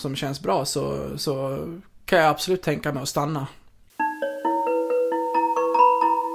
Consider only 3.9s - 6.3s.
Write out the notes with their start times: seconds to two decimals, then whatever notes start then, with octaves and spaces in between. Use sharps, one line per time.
4.00 D#4
4.22 C#5
4.45 E4
4.67 B4
4.90 B4
5.12 E4
5.34 E4 A#5
5.56 B4 C#6
5.74 A#5
5.79 B4 B5
6.01 E4 A#5